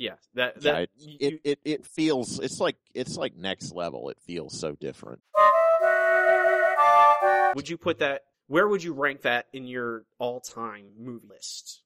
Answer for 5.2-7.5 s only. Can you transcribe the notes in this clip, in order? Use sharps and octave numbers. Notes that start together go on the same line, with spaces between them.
D5 D#5 C6 D#6
E5
F#4 D#5 E5
D5 F5 A5 D6
F#4 D5 G5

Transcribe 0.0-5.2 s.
Yes, That Yeah, it, you- it, it feels it's like it's like next level. It feels so different.